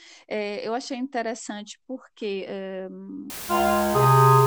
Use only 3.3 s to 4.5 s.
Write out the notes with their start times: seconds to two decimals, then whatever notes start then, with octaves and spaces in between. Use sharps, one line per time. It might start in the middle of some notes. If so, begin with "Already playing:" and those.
3.49 C#2 F4
3.95 C3 G#4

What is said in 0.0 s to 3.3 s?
É, eu achei interessante porque é,